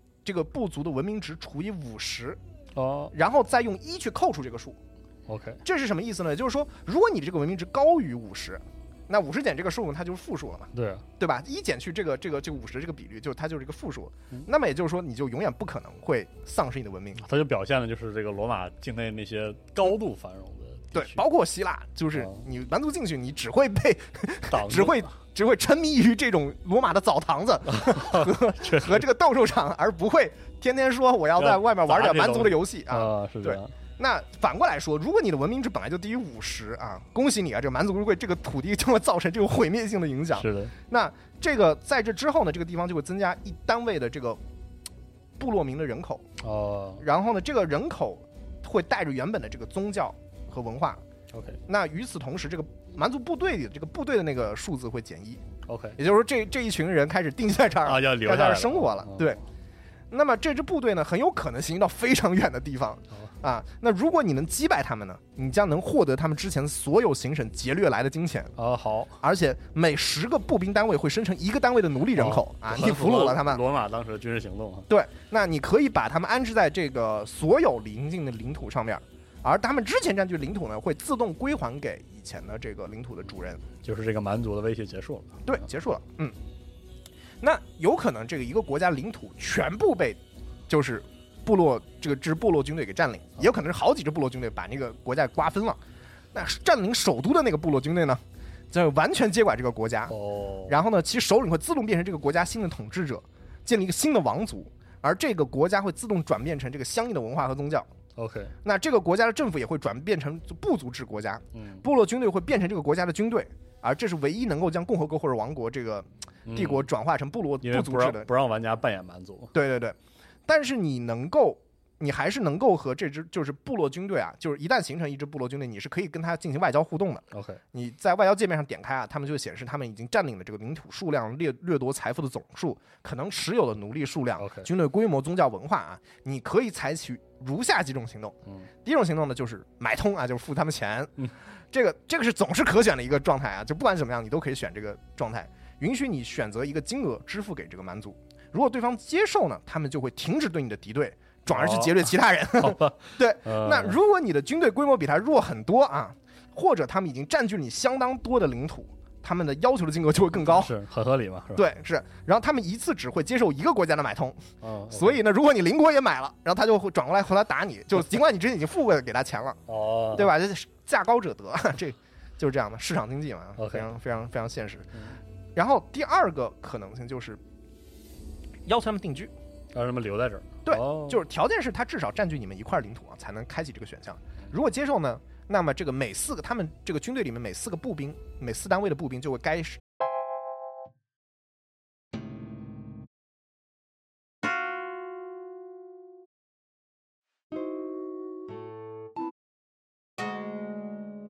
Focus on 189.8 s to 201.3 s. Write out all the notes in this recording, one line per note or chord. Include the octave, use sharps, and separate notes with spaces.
C5 E5 G5 G#5 C6
C#2 A2 C3 D#3
F4 F#4
D#4 E4 F#4 C5
A2 A3
B3 C4 E4 A5
D2 G#3 F#4